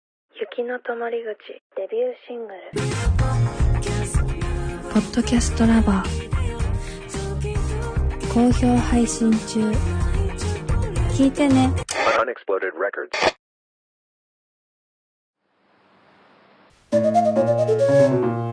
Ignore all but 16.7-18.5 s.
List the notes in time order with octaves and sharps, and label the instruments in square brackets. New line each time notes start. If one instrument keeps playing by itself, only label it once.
[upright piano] A2 [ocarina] D5
[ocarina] D#5
F5
D#5
[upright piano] A#2 [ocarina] C#5
[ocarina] D5
D#5
A4
C#5
[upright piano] C#3
C3
B2
A#2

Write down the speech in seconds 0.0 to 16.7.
雪の止まり口、デビューシングル。ポッドキャストラバー。好評配信中。聞いてね。Unexploded Records.